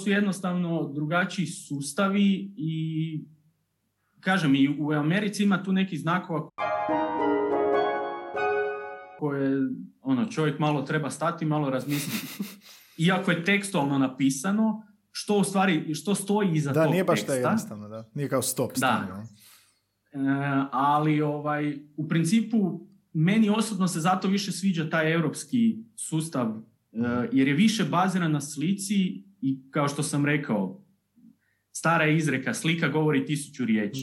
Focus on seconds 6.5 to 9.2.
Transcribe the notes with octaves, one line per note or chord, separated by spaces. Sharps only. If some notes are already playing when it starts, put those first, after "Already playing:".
D#5 F5 G#5 C6 D6
D#4 B4 A#5 B5
D4 G#4 A#4 B5
F4 G#4 C#5 D#5
F4 C#5 F#5 G#5 C#6
G#4 C#5 F#5 D#6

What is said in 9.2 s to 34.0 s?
koje ono, čovjek malo treba stati, malo razmisliti. Iako je tekstualno napisano, što u stvari, što stoji iza da, tog nije baš teksta. jednostavno, da. Nije kao stop da. E, ali ovaj, u principu meni osobno se zato više sviđa taj europski sustav e, jer je više baziran na slici i kao što sam rekao stara je izreka slika govori tisuću riječi.